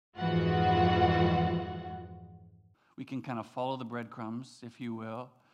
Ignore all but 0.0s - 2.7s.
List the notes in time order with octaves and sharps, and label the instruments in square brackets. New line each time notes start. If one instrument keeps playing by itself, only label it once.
[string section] F2 G#2 E3 F4 F#4 F#5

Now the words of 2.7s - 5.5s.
we can kind of follow the breadcrumbs, if you will,